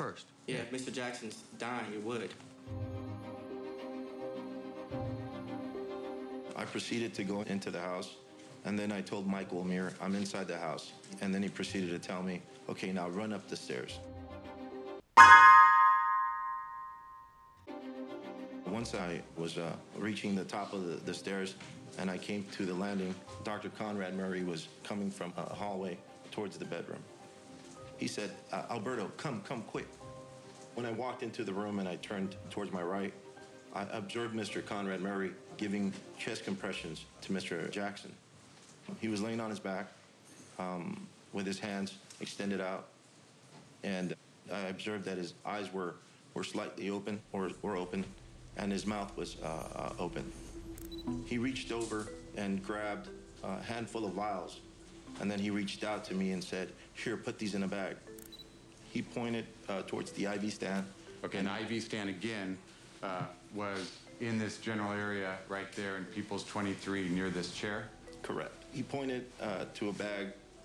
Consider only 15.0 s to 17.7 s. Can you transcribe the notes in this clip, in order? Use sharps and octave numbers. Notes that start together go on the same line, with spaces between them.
A#5 C6 D#6 F#6 G#6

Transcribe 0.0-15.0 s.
First. Yeah, if Mr. Jackson's dying, it would. I proceeded to go into the house, and then I told Michael Amir, I'm inside the house. And then he proceeded to tell me, okay, now run up the stairs.